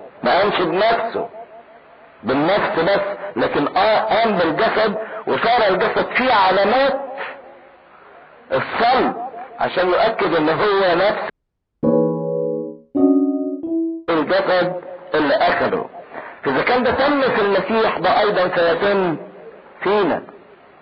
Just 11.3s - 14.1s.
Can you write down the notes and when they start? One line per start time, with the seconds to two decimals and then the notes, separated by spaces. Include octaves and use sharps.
11.83 E3 A#3 D#4 G#4 B4 C#5
12.95 C#4 D4 F#4 D#5
13.63 E4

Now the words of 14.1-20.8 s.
الجسد اللي أخده. فاذا كان ده تم في المسيح ده أيضا سيتم فينا.